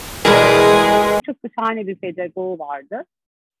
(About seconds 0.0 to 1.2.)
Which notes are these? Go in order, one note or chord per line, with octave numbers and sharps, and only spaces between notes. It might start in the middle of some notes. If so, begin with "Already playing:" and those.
B2 E3 G3 G#3 G#4 A#4 B4